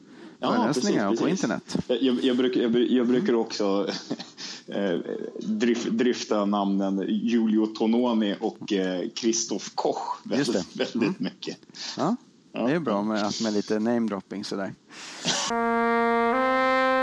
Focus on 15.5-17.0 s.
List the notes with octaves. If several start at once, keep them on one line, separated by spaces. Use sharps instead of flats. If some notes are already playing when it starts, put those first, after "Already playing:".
Already playing: A#3
C4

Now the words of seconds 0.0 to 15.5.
Föreläsningar på internet. Jag, jag, brukar, jag, jag brukar också eh, dryf, dryfta namnen Giulio Tononi och eh, Christoph Koch väldigt, det. Mm. väldigt mycket. Ja, Ja. det är bra med, med lite namedropping sådär.